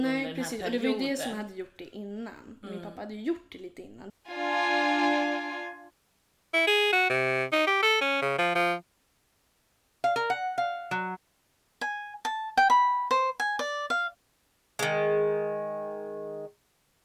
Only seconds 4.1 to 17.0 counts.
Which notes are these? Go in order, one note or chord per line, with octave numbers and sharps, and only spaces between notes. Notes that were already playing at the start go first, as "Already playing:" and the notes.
D4 F4 G#5
E4
G#4
F#4
C3
D#4
G4
A4
C#4
C#3
F3
F3
F5
A#4
F#5
F5
F#3
G#5
A5
G5
B5
C5
G#5
D5
F5
D#3 G#3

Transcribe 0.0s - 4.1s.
Nej precis, här och det var ju det perioden. som hade gjort det innan. Min pappa hade ju gjort det lite innan.